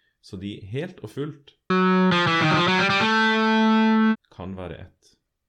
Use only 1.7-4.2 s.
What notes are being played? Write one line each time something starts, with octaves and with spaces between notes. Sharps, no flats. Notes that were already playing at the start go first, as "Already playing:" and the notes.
Already playing: F#3
F3
E3
D#3
F#3
F3
F#3
G3
G3
A3